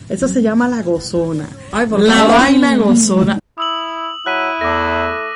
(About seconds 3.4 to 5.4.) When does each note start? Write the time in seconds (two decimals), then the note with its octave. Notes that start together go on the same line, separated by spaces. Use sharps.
3.58 E4 D#6 E6 F#7
4.26 F#3 E4 F#6 B6 D#7
4.61 E2 A3 D6 A#6